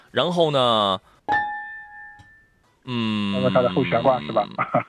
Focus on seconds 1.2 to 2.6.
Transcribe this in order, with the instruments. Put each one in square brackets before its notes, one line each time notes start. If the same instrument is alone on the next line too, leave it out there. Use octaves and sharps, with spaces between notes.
[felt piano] G#5 A6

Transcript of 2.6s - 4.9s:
嗯，那么它的后悬挂是吧？